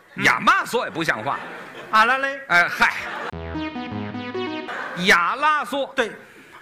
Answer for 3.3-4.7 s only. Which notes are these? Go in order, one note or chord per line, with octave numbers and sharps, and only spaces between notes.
E2
D#4
B3
G#2
B3
F#4
D#4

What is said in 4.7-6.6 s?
亚拉索，对，